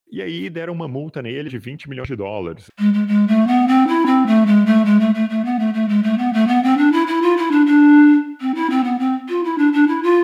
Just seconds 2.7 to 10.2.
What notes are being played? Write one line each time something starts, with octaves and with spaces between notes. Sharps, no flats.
G#3
G#3
G#3
A3
B3
C4
E4
C4
A3
G#3
A3
G#3
A3
A3
A3
B3
A3
A3
G#3
A3
B3
A3
B3
C4
D4
E4
E4
F4
E4
D4
D4
C4
E4
C4
B3
C4
F4
E4
D4
D4
E4
F4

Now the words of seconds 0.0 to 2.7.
E aí deram uma multa nele de 20 milhões de dólares.